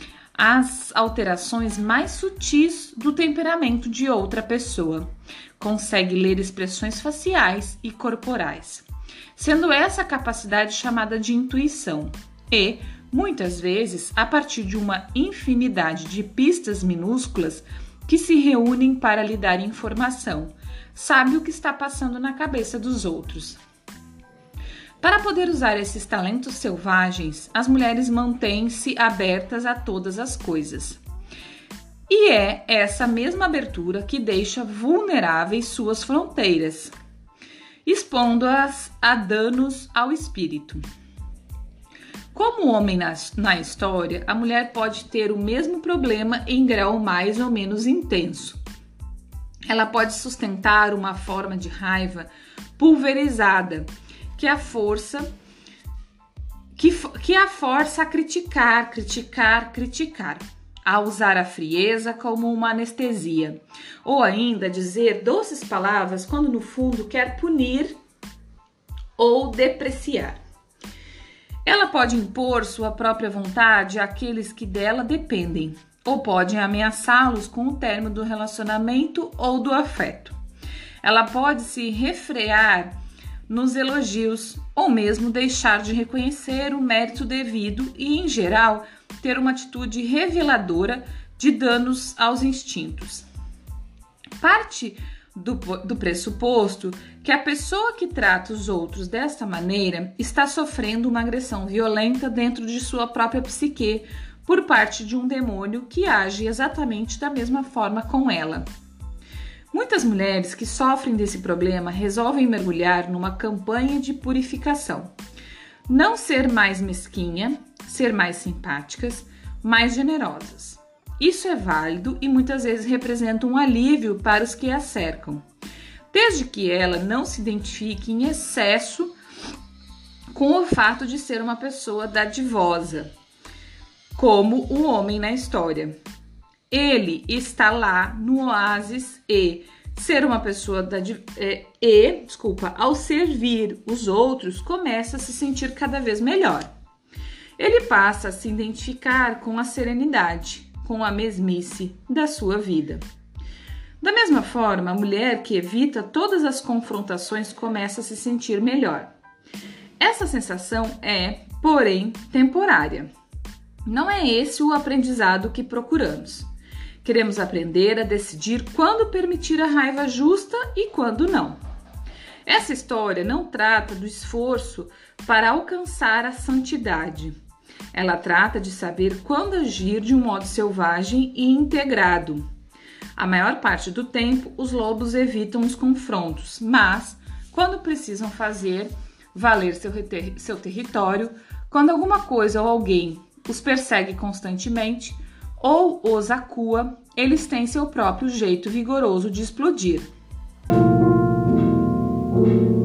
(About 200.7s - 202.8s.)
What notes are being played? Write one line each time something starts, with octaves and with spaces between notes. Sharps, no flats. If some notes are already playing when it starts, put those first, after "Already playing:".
Already playing: C2 A#2 F3 A3 F4
F4
E2 B2 F#3 A3
A#2 F#3 A3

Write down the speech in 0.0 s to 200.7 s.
as alterações mais sutis do temperamento de outra pessoa. Consegue ler expressões faciais e corporais, sendo essa capacidade chamada de intuição. E, muitas vezes, a partir de uma infinidade de pistas minúsculas que se reúnem para lhe dar informação, sabe o que está passando na cabeça dos outros. Para poder usar esses talentos selvagens, as mulheres mantêm-se abertas a todas as coisas. E é essa mesma abertura que deixa vulneráveis suas fronteiras, expondo-as a danos ao espírito. Como homem na, na, história, a mulher pode ter o mesmo problema em grau mais ou menos intenso. Ela pode sustentar uma forma de raiva pulverizada que a força que, que a força a criticar, criticar, criticar, a usar a frieza como uma anestesia, ou ainda dizer doces palavras quando no fundo quer punir ou depreciar. Ela pode impor sua própria vontade àqueles que dela dependem, ou pode ameaçá-los com o término do relacionamento ou do afeto. Ela pode se refrear nos elogios ou mesmo deixar de reconhecer o mérito devido e, em geral, ter uma atitude reveladora de danos aos instintos. Parte do, do, pressuposto que a pessoa que trata os outros desta maneira está sofrendo uma agressão violenta dentro de sua própria psique por parte de um demônio que age exatamente da mesma forma com ela. Muitas mulheres que sofrem desse problema resolvem mergulhar numa campanha de purificação. Não ser mais mesquinha, ser mais simpáticas, mais generosas. Isso é válido e muitas vezes representa um alívio para os que a cercam, desde que ela não se identifique em excesso com o fato de ser uma pessoa dadivosa, como o homem na história. Ele está lá no oásis e ser uma pessoa da é, e, desculpa, ao servir os outros, começa a se sentir cada vez melhor. Ele passa a se identificar com a serenidade, com a mesmice da sua vida. Da mesma forma, a mulher que evita todas as confrontações começa a se sentir melhor. Essa sensação é, porém, temporária. Não é esse o aprendizado que procuramos. Queremos aprender a decidir quando permitir a raiva justa e quando não. Essa história não trata do esforço para alcançar a santidade. Ela trata de saber quando agir de um modo selvagem e integrado. A maior parte do tempo, os lobos evitam os confrontos, mas quando precisam fazer valer seu, seu território, quando alguma coisa ou alguém os persegue constantemente ou os acua, eles têm seu próprio jeito vigoroso de explodir.